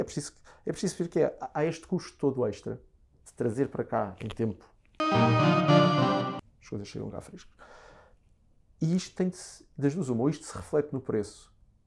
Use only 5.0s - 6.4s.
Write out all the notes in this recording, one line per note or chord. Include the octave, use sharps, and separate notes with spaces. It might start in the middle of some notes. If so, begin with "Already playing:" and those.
Already playing: D#4
A#2 G3
D3 F3
D3 F3 D4
C3 G3